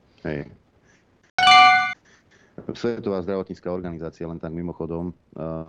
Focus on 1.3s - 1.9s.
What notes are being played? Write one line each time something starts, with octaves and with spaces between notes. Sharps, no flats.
F#5 D6 F#6 C7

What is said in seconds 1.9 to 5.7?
Svetová zdravotnícká organizácia, len tak mimochodom,